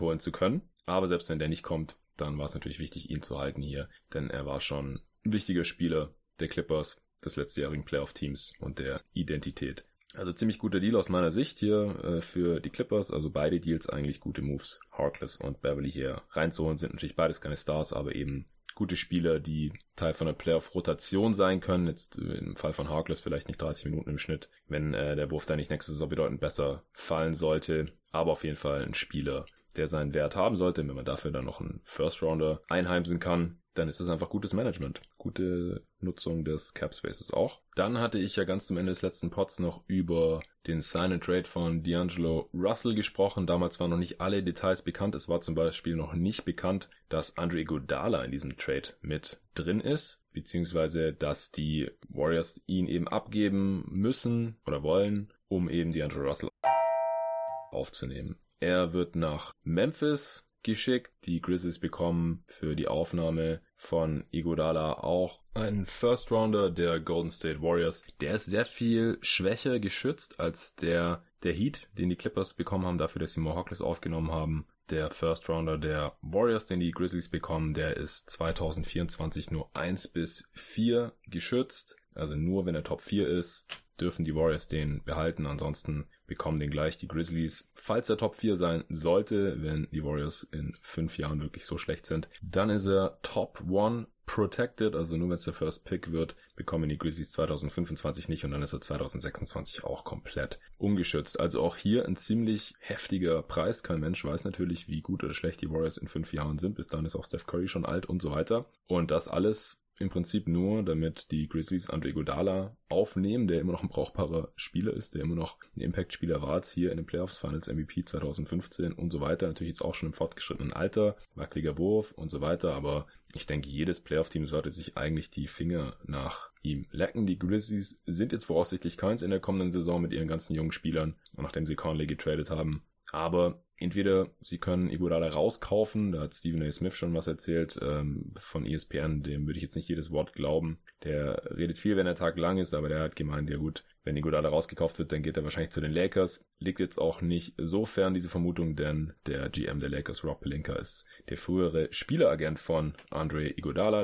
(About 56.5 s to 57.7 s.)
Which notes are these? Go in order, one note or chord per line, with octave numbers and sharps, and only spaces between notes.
E5 G5 A#5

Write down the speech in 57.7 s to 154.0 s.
aufzunehmen. Er wird nach Memphis geschickt. Die Grizzlies bekommen für die Aufnahme von Igodala auch einen First Rounder der Golden State Warriors. Der ist sehr viel schwächer geschützt als der der Heat, den die Clippers bekommen haben, dafür, dass sie Mohawkless aufgenommen haben. Der First Rounder der Warriors, den die Grizzlies bekommen, der ist 2024 nur 1 bis 4 geschützt. Also nur wenn er Top 4 ist, dürfen die Warriors den behalten. Ansonsten bekommen den gleich die Grizzlies. Falls er Top 4 sein sollte, wenn die Warriors in fünf Jahren wirklich so schlecht sind, dann ist er Top 1 protected, also nur wenn es der First Pick wird, bekommen die Grizzlies 2025 nicht und dann ist er 2026 auch komplett ungeschützt. Also auch hier ein ziemlich heftiger Preis. Kein Mensch weiß natürlich, wie gut oder schlecht die Warriors in fünf Jahren sind. Bis dann ist auch Steph Curry schon alt und so weiter. Und das alles im Prinzip nur, damit die Grizzlies Andre Godala aufnehmen, der immer noch ein brauchbarer Spieler ist, der immer noch ein Impact-Spieler war jetzt hier in den Playoffs, Finals MVP 2015 und so weiter. Natürlich jetzt auch schon im fortgeschrittenen Alter, wackeliger Wurf und so weiter, aber ich denke, jedes Playoff-Team sollte sich eigentlich die Finger nach ihm lecken. Die Grizzlies sind jetzt voraussichtlich keins in der kommenden Saison mit ihren ganzen jungen Spielern nachdem sie Conley getradet haben. Aber entweder sie können Iguodala rauskaufen, da hat Stephen A. Smith schon was erzählt ähm, von ESPN, dem würde ich jetzt nicht jedes Wort glauben. Der redet viel, wenn der Tag lang ist, aber der hat gemeint, ja gut, wenn Iguodala rausgekauft wird, dann geht er wahrscheinlich zu den Lakers. Liegt jetzt auch nicht so fern, diese Vermutung, denn der GM der Lakers, Rob Pelinka, ist der frühere Spieleragent von Andre Iguodala.